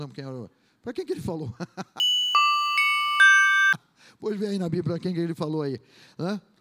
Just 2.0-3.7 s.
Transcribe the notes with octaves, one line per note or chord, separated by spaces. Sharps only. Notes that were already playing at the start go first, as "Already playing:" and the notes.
Already playing: F#7
D6
C#7
G6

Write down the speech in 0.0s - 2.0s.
lembro quem era, para quem que ele falou?